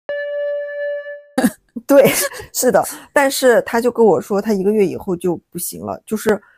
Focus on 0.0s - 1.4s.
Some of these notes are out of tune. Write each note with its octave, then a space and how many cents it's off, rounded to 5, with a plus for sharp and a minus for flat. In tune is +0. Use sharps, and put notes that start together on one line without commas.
D5 -25